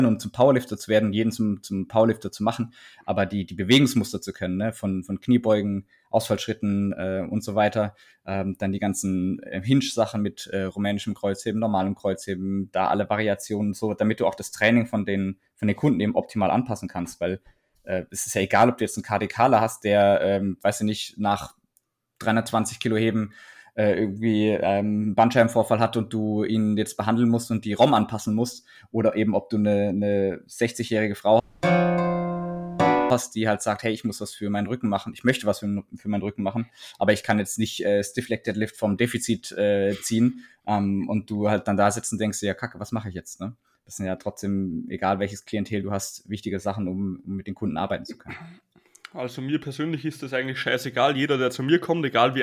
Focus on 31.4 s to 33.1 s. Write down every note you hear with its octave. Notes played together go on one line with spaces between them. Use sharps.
F3 D#4 C#5 D5 F#5 G#5
C5
B3 D4 F#4 D5 E5 G#5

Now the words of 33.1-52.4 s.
hast, die halt sagt, hey, ich muss was für meinen Rücken machen, ich möchte was für, für meinen Rücken machen, aber ich kann jetzt nicht äh, Stiff Leg Deadlift vom Defizit äh, ziehen ähm, und du halt dann da sitzen und denkst, ja kacke, was mache ich jetzt, ne? Das sind ja trotzdem, egal welches Klientel du hast, wichtige Sachen, um, um mit den Kunden arbeiten zu können. Also mir persönlich ist das eigentlich scheißegal. Jeder, der zu mir kommt, egal wie